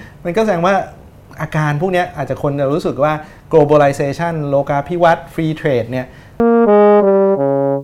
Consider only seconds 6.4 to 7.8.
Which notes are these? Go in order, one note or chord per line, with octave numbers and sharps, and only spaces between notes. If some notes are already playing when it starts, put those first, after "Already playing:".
Already playing: A#3
G#3
G3
C#3